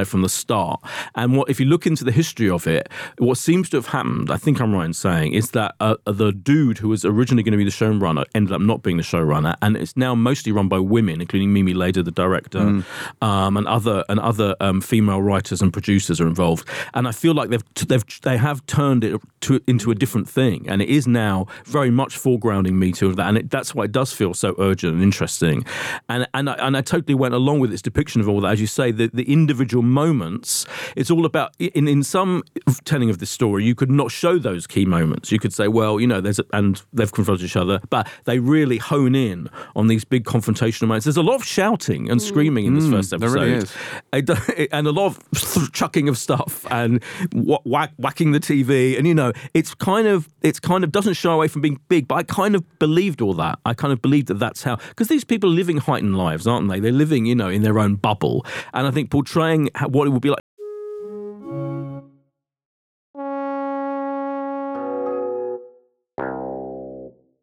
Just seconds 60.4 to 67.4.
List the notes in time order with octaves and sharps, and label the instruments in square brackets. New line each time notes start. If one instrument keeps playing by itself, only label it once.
[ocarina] G#4
[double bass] G#3
[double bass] C#3 C#4 [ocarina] E4
[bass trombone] C#4
[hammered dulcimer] B2
G#4
[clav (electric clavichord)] C2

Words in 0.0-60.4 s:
from the start. And what if you look into the history of it, what seems to have happened, I think I'm right in saying, is that uh, the dude who was originally going to be the showrunner ended up not being the showrunner. Showrunner, and it's now mostly run by women, including Mimi Leder, the director, Mm. um, and other and other um, female writers and producers are involved. And I feel like they've they've they have turned it to into a different thing, and it is now very much foregrounding Me Too of that, and it, that's why it does feel so urgent and interesting. And and I, and I totally went along with its depiction of all that, as you say, the, the individual moments. It's all about in in some telling of this story, you could not show those key moments. You could say, well, you know, there's a, and they've confronted each other, but they really hone in on these big confrontational moments. There's a lot of shouting and screaming in this first Mm. there episode, really is. It- and a lot of chucking of stuff and wha- whack, whacking the TV, and you know, it's kind of it's kind of doesn't shy away from being big, but I kind of believed all that. I kind of believed that that's how because these people are living heightened lives, aren't they? They're living, you know, in their own bubble, and I think portraying what it would be like.